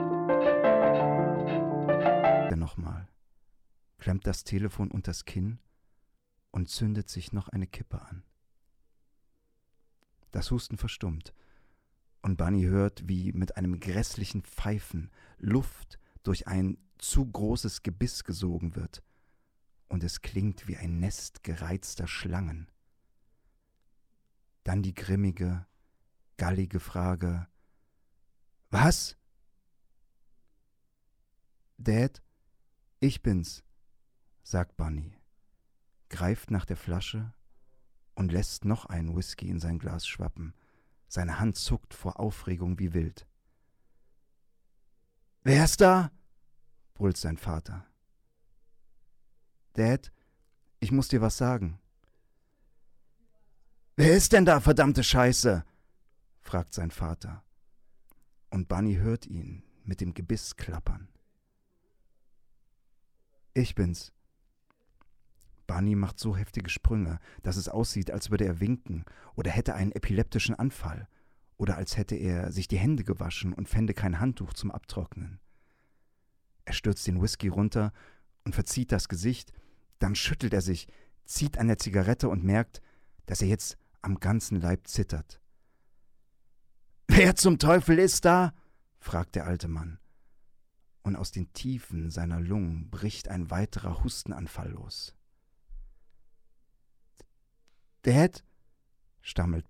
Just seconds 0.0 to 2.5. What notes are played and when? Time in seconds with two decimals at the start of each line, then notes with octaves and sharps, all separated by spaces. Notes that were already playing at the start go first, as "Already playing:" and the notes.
Already playing: E3 D4 F4
0.11 F4
0.29 D4 C5
0.46 F4 D5
0.64 A3 C5 E5
0.82 D3 C5 E5
1.00 D3
1.18 F3
1.35 D3
1.52 E4
1.71 D3
1.89 F3 D5
2.06 F3 D5 F5
2.24 D3 E5 G5